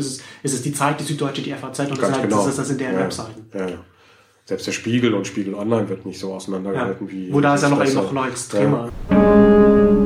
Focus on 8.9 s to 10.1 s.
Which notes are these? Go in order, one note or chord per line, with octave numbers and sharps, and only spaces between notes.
G3 G#3 C#4 D4